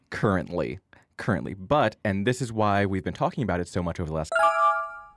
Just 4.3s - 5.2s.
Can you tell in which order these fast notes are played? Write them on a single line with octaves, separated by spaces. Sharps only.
E5 F6 G#5 D6